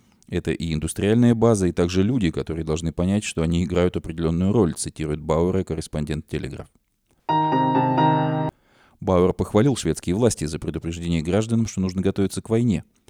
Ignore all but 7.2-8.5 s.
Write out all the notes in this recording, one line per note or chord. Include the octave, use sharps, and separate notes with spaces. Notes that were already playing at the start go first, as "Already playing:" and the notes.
D#3 A#5
C3 A#5
C3 A5
D#3 A#5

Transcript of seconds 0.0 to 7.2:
Это и индустриальная база, и также люди, которые должны понять, что они играют определенную роль, цитирует Бауэра корреспондент Телеграф.